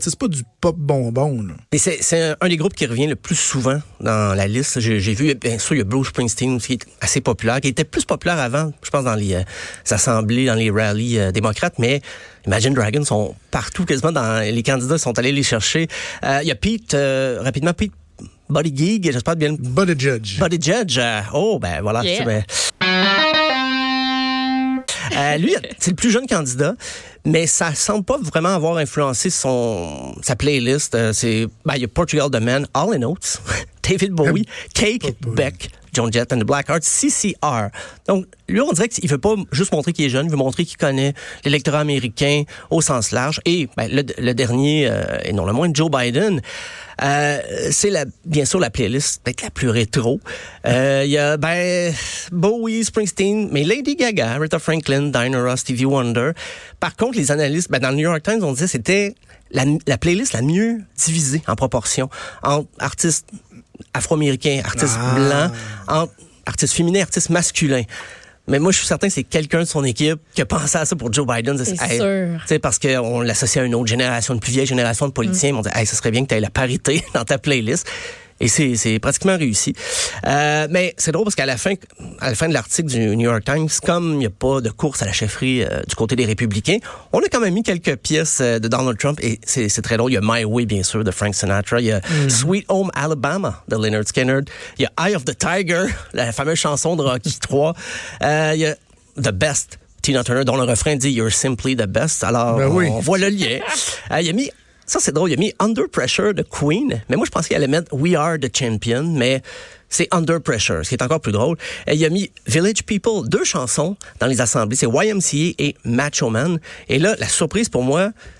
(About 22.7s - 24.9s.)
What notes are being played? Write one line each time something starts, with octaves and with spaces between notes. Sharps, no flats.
F#3
G3
D#4
D#4
C4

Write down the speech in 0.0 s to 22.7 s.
Tu sais, C'est pas du pop bonbon. Là. Et c'est, un, des groupes qui revient le plus souvent dans la liste. J'ai, j'ai vu, bien sûr, il y a Bruce Springsteen qui est assez populaire, qui était plus populaire avant, je pense, dans les euh, assemblées, dans les rallyes euh, démocrates, mais Imagine Dragons sont partout, quasiment dans les candidats sont allés les chercher. Euh, Il y a Pete, euh, rapidement, Pete Body Gig, j'espère bien a judge. Body Judge, euh, oh ben voilà, Yeah. ben,